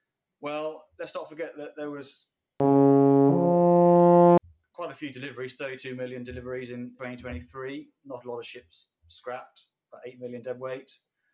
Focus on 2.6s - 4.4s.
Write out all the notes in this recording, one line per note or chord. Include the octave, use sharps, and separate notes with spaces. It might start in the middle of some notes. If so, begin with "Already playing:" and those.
Already playing: C#3
F3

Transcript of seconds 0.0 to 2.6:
Well, let's not forget that there was